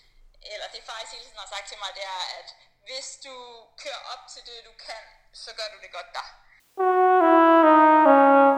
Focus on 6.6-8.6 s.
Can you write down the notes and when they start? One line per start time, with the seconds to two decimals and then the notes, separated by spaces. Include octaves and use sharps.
6.79 F#4
7.21 E4
7.63 D#4
8.06 C#4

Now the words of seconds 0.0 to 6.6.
eller det faktisk hele tiden har sagt til mig, det er, at hvis du kører op til det, du kan, så gør du det godt der.